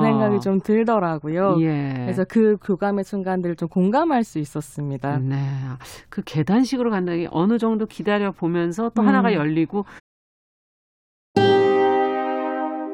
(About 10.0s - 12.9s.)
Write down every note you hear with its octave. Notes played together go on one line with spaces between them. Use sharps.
C4 D#4 G4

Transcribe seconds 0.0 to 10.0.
생각이 좀 들더라고요. 예. 그래서 그 교감의 순간들을 좀 공감할 수 있었습니다. 네, 그 계단식으로 간다는 게 어느 정도 기다려 보면서 또 음. 하나가 열리고